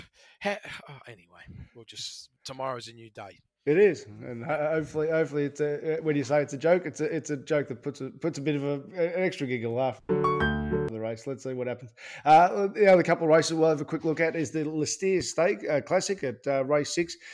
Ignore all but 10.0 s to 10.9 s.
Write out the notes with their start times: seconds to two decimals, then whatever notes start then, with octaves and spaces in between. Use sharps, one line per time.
10.09 D3 F#3
10.24 C#6
10.40 D2 G6
10.71 D3 F#3